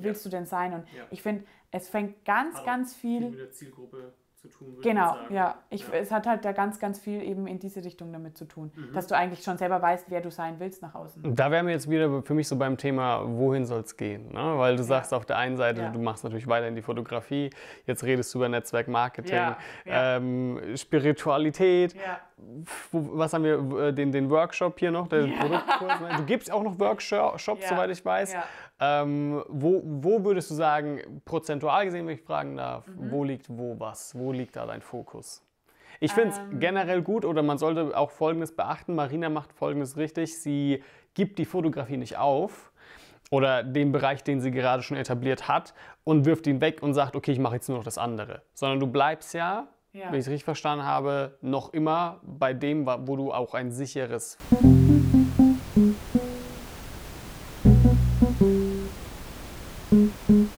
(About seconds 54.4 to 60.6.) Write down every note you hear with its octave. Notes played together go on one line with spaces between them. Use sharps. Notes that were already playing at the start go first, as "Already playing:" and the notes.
B3
F1 F2 C3 C4
D4
C4
C4
G#3
B3
B1 B2 G#3
B3
B3
G3
G#3
G#3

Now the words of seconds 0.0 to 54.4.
willst ja. du denn sein und ja. ich finde, es fängt ganz, also ganz viel... viel mit der Zielgruppe zu tun. Genau, ich ja. Ich, ja. Es hat halt da ganz, ganz viel eben in diese Richtung damit zu tun, mhm. dass du eigentlich schon selber weißt, wer du sein willst nach außen. Da wären wir jetzt wieder für mich so beim Thema, wohin soll es gehen? Ne? Weil du ja. sagst auf der einen Seite, ja. du machst natürlich weiter in die Fotografie, jetzt redest du über Netzwerkmarketing, ähm, Spiritualität. Was haben wir, äh, den, den Workshop hier noch, den Produktkurs. Ne? Du gibst auch noch Workshops, soweit ich weiß. Ähm, wo, wo würdest du sagen, prozentual gesehen, wenn ich fragen darf, mhm. wo liegt wo was? Wo liegt da dein Fokus? Ich finde es ähm. generell gut oder man sollte auch Folgendes beachten. Marina macht Folgendes richtig. Sie gibt die Fotografie nicht auf oder den Bereich, den sie gerade schon etabliert hat und wirft ihn weg und sagt, okay, ich mache jetzt nur noch das andere. Sondern du bleibst ja ja. wenn ich es richtig verstanden habe, noch immer bei dem, wo du auch ein sicheres